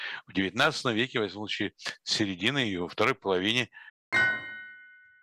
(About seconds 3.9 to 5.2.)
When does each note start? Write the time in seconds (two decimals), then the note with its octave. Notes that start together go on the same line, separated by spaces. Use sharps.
4.13 F#6 A#6 C7